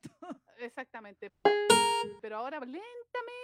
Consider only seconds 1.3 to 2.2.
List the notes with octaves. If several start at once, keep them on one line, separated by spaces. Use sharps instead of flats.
G#4
A#4